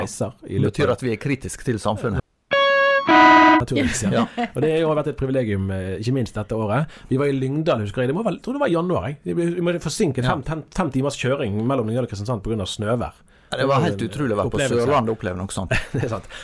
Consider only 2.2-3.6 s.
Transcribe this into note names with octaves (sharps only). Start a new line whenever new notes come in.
C#5 C#6
D#4 E4 F#5 B5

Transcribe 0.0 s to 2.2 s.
reiser. i Det betyr at vi er kritiske til samfunnet.